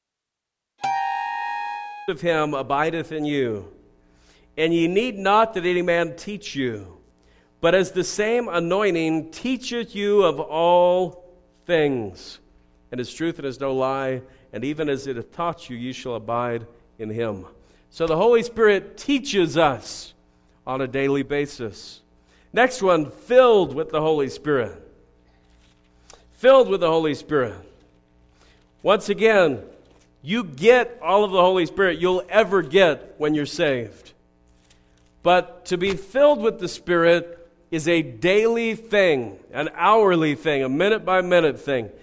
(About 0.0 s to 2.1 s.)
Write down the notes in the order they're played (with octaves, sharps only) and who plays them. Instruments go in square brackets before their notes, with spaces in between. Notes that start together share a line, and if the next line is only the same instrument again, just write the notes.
[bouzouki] G5 [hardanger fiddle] G#5 [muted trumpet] A#5